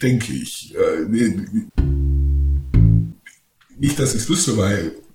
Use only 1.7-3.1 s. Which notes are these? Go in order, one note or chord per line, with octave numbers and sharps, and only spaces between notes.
C#2
A1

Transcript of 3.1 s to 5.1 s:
Nicht, dass ich es wüsste, weil,